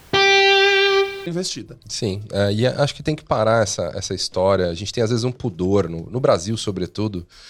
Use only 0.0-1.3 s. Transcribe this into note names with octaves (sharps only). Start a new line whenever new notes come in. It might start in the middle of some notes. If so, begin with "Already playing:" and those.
G4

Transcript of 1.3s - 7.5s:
investida. Sim, é, e acho que tem que parar essa, essa história. A gente tem às vezes um pudor, no, no Brasil sobretudo,